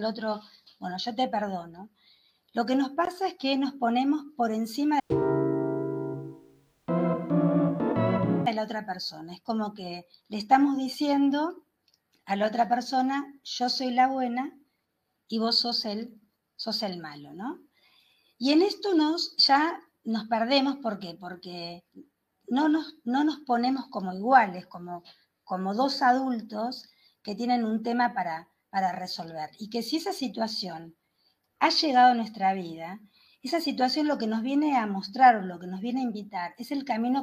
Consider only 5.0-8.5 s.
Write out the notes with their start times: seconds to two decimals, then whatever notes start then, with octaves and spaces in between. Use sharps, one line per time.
5.10 C#3 E4 G4 A#4
6.88 F3 B3 E4 C5
7.30 E3 F3 C#4 D4
7.80 A#3 B3 C#4 D#4 F4 A4
7.96 A#2 F#3 C#5 E5 B5
8.23 D#3 F3 G#3 C#4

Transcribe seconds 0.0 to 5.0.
al otro, bueno, yo te perdono. Lo que nos pasa es que nos ponemos por encima